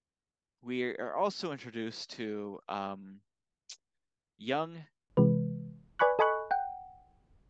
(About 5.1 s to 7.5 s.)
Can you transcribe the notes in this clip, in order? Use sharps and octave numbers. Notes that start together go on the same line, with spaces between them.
C3 E3 G#3 B4
B4 D5 G#5 B5 C#6 F#6
A4 D#5 G#5 B5 C#6 F#6
F#5 G5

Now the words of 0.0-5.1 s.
we are also introduced to um, young